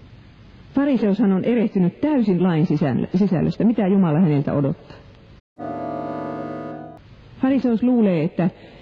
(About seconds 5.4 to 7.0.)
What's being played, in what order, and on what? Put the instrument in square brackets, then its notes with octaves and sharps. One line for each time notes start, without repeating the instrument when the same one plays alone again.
[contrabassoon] D#2 [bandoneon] A2 B3 [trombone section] A#3 C#4 D4 [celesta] E5 F5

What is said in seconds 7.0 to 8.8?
Fariseus luulee, että,